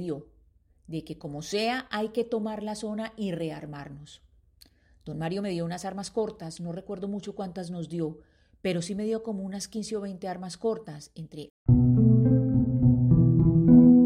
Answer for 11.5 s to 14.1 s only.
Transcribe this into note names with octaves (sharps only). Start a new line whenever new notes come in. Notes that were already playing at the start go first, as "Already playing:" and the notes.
B2
A3
C4
B2
B2
E3
E3
B3